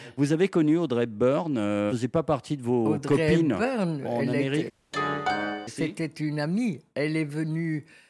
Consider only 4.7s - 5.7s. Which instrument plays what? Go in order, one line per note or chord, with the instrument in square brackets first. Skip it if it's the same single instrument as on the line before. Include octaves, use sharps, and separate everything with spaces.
[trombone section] C#2 F#2 D3 [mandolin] G#4 D5
[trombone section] G#2 [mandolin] D5 G6 [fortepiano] F#5